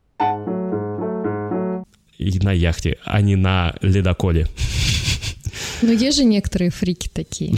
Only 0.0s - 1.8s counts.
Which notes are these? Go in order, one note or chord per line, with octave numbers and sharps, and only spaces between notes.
G#2 F#5 A5
F#3 A3
G#2
F#3 A3
G#2
F#3 A3